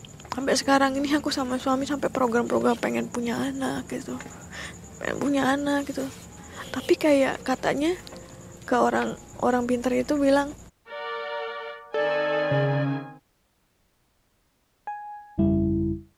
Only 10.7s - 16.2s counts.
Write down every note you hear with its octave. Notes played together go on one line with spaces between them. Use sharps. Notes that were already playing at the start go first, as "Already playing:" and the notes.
A#4 D5 F#5
D#3 C4 A4 D5 G#5
C#3
G#5
G1 F2 C#3 G3 E4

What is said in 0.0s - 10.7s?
sampai sekarang ini aku sama suami sampai program-program pengen punya anak gitu. Pengen punya anak gitu. Tapi kayak katanya ke orang orang pintar itu bilang